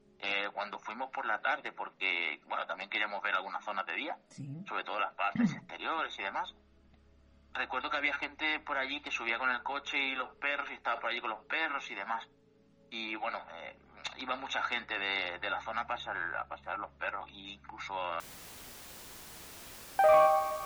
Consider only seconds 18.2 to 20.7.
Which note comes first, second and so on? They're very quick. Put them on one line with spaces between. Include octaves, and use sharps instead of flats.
G5 D#5 D6 C#6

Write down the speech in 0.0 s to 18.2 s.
eh, cuando fuimos por la tarde, porque, bueno, también queríamos ver algunas zonas de día, sobre todo las partes exteriores y demás, recuerdo que había gente por allí que subía con el coche y los perros y estaba por allí con los perros y demás. Y bueno, eh, iba mucha gente de, de la zona a pasar, a pasear los perros e incluso,